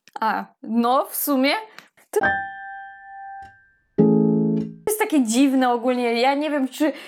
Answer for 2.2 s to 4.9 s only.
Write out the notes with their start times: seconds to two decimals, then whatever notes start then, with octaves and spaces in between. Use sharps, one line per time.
2.21 G5 G6 A6
3.98 E3 A3 C#4 G#4